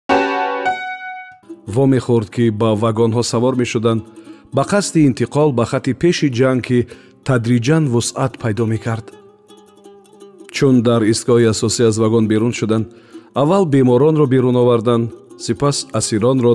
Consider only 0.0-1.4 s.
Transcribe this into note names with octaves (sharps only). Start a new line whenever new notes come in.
C#4 F#4 G4 B4 A5
F#5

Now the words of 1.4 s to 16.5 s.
вомехӯрд ки ба вагонҳо савор мешуданд ба қасди интиқол ба хати пеши ҷанг ки тадриҷан вусъат пайдо мекард. Чун дар истгоҳи асосӣ аз вагон берун шуданд аввал беморонро берун оварданд сипас асиронро